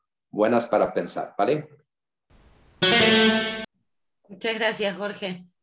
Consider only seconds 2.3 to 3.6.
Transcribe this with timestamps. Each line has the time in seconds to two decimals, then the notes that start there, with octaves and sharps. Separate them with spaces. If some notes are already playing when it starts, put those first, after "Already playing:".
2.83 F#3
2.92 A#3
3.01 A3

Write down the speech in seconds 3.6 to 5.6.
Muchas gracias, Jorge.